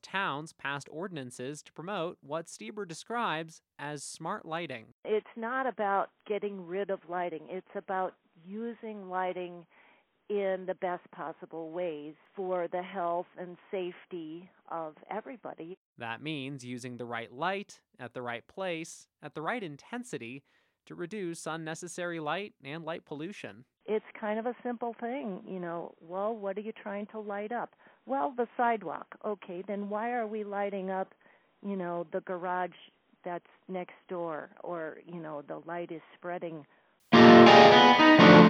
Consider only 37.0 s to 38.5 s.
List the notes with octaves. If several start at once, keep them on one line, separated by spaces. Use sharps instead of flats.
A#3 F4 G4 A4 D#5
G#4 D5 D#5 F5 G5 G#5
B3
D#4
D3 F3 A3 C4 D4